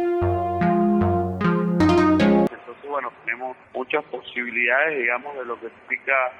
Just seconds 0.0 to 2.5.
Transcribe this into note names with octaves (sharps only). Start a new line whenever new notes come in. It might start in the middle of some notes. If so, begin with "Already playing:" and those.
Already playing: F4
F#2
F3 G#3
F#2
F3 G#3
F#2 D#4
F4
D#4
F3 G#3 C#4